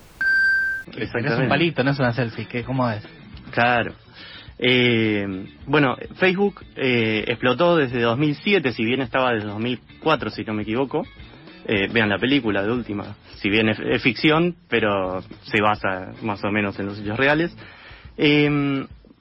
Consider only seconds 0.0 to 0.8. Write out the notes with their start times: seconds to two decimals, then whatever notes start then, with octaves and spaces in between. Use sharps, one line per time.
0.21 G6